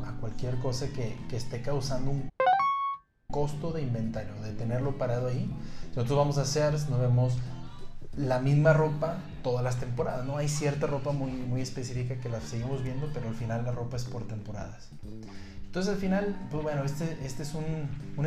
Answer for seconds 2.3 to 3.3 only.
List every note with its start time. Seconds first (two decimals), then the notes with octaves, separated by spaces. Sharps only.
2.40 C5
2.46 F#5
2.53 G5
2.59 C#6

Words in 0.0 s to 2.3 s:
a cualquier cosa que, que, esté causando un